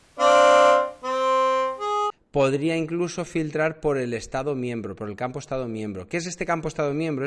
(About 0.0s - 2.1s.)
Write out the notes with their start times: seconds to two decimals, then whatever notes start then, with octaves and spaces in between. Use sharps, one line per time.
0.20 C4 D4 F5
1.04 C4
1.78 G#4